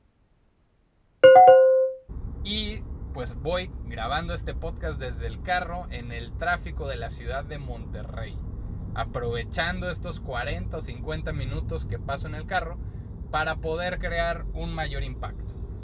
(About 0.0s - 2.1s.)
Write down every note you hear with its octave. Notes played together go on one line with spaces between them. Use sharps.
C5
F#5
C5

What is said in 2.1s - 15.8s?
Y pues voy grabando este podcast desde el carro en el tráfico de la ciudad de Monterrey. Aprovechando estos 40 o 50 minutos que paso en el carro para poder crear un mayor impacto.